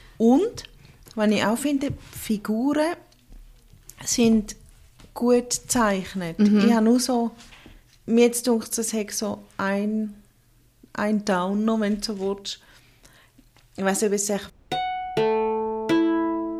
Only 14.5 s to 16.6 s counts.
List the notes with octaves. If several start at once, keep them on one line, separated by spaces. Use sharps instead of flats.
F#5
A3
E4